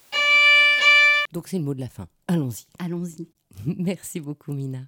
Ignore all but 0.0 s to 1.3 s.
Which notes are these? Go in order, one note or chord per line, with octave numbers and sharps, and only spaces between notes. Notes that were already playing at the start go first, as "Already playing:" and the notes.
D5
D5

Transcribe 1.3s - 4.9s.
Donc, c'est le mot de la fin. Allons-y. Allons-y. Merci beaucoup, Mina.